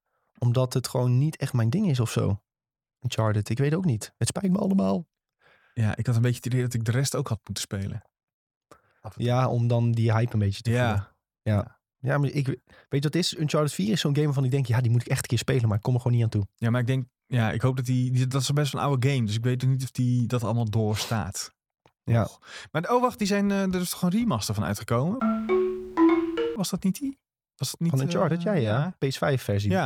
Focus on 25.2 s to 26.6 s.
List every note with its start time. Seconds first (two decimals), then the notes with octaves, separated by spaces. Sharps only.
25.21 A3
25.49 F#4
25.97 E4
26.09 F4
26.37 A#4